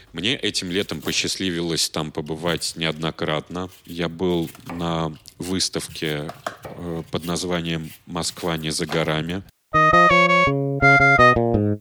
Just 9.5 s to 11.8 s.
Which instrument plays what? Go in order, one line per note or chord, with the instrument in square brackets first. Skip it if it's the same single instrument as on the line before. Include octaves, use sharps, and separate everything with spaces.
[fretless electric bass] D#3 [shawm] D#5
[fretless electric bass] F3 [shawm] D#5
[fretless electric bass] F3 [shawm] C#5
[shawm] C#5
[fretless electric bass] C#3
[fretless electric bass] C#3 [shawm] F5
[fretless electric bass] C#3 [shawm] F5
[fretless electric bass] B2 [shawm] D#5
[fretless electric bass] A#2
G#2